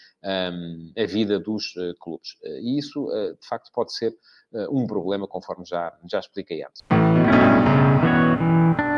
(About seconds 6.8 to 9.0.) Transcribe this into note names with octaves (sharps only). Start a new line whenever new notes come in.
A1 A2 E3
B2
A2
B1 B2 A3 C#4 E4
G2
F#2 C#3
E3 B3 F#4 C#5
E3
D4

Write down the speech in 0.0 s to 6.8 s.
é um, a vida dos uh, clubes. Uh, e isso, de facto, pode ser um problema, conforme já, já expliquei antes.